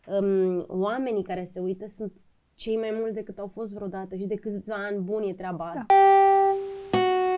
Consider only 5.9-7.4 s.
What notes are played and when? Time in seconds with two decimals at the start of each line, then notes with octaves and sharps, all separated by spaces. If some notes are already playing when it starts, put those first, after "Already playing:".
Already playing: G4
6.93 F#4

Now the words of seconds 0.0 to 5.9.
um, oamenii care se uită sunt cei mai mulți decât au fost vreodată și de câțiva ani buni e treaba asta,